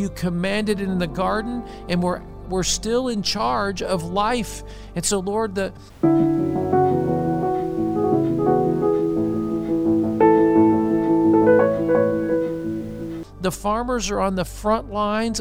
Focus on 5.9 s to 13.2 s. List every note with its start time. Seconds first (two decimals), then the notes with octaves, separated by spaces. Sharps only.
6.03 D3 E4
6.20 D3
6.38 F#2
6.55 F#2
6.73 C#3 F#4
6.91 E2
7.07 E2
7.25 E3
7.42 E3 F#4
7.59 E3
7.77 A2
7.94 A2 G#4
8.04 F#4
8.12 C#3 E4
8.29 E2
8.38 G#4
8.46 E2 F#4
8.64 E3
8.81 E3 G#4
8.99 E3
9.16 A2
9.34 A2
9.51 E3
9.68 E3
9.86 A2
10.03 A2
10.20 E3 A4
10.37 E3
10.55 A2
10.72 A2
10.90 E3
11.07 E3
11.24 A2
11.33 A4
11.42 A2 B4
11.59 E3 C#5
11.77 E3
11.89 B4
11.95 A2 C#5
12.12 A2
12.29 E3 B4
12.46 E3
12.64 A2
12.81 A2
12.99 E3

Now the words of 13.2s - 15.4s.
the farmers are on the front lines